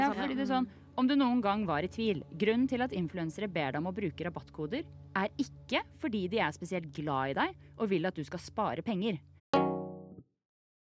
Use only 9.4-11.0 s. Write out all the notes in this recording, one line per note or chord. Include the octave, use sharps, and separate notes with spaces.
F#2 D#3 F#3 C#4